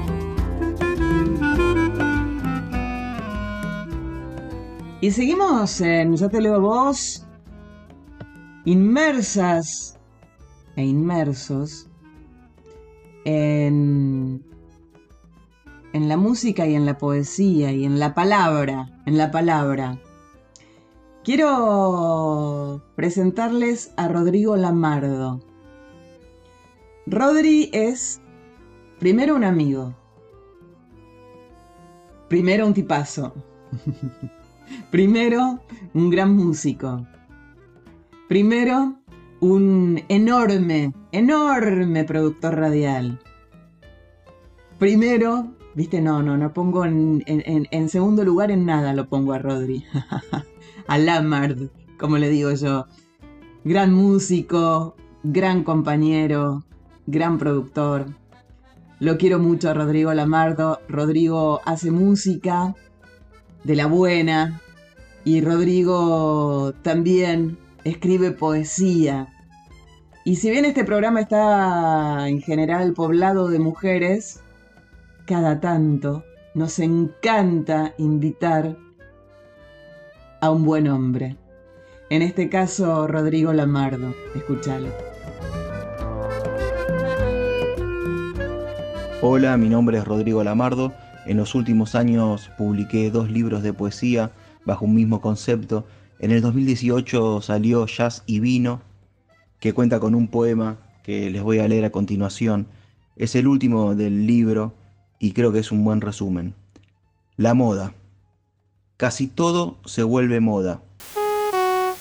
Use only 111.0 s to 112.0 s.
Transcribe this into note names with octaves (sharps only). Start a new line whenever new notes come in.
G#4
F#4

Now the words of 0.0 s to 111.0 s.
Y seguimos en Yo te leo vos, inmersas e inmersos en, en la música y en la poesía y en la palabra, en la palabra. Quiero presentarles a Rodrigo Lamardo. Rodri es primero un amigo, primero un tipazo. Primero, un gran músico. Primero, un enorme, enorme productor radial. Primero, viste, no, no, no pongo en, segundo lugar en nada, lo pongo a Rodri. a Lamard, como le digo yo. Gran músico, gran compañero, gran productor. Lo quiero mucho a Rodrigo Lamardo. Rodrigo hace música de la buena, y Rodrigo también escribe poesía. Y si bien este programa está en general poblado de mujeres, cada tanto nos encanta invitar a un buen hombre. En este caso, Rodrigo Lamardo. Escúchalo. Hola, mi nombre es Rodrigo Lamardo. En los últimos años publiqué dos libros de poesía bajo un mismo concepto. En el 2018 salió Jazz y Vino, que cuenta con un poema que les voy a leer a continuación. Es el último del libro y creo que es un buen resumen. La moda. Casi todo se vuelve moda,